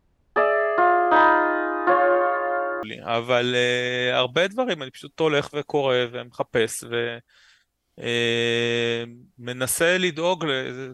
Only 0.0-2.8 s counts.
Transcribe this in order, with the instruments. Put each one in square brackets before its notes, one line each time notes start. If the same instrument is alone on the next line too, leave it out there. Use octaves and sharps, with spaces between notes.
[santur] G#4 D5 E5
F4
D#4 G#5 B5
F4 C#5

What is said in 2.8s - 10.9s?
לי, אבל uh, הרבה דברים, אני פשוט הולך וקורא ומחפש ומנסה לדאוג ל-